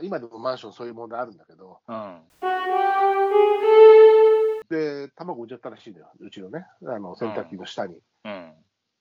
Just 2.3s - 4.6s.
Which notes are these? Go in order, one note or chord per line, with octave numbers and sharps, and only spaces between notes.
F#4
G4
G#4
A4